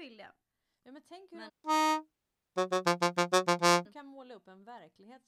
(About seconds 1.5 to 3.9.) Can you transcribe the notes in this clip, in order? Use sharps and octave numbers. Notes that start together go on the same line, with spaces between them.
D#4
F#3
F#3
F3
F3
F3
F#3
F3
F3